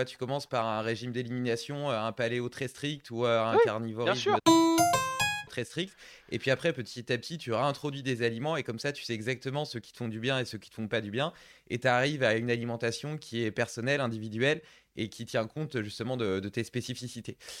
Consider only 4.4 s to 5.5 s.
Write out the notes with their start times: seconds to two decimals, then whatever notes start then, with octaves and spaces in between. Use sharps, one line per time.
4.47 E4
4.78 F5
4.93 C5
5.20 G#5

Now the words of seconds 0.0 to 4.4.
Tu commences par un régime d'élimination, euh, un paléo très strict ou euh, un carnivorisme